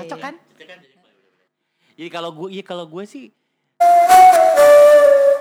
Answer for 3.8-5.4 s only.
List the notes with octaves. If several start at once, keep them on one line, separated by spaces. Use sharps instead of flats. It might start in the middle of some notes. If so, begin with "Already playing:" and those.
Already playing: F5
F#5
F5
E5
D5
C#5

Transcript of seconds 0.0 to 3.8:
Cocok Iya, kan? Jadi kalau gue iya kalau gue sih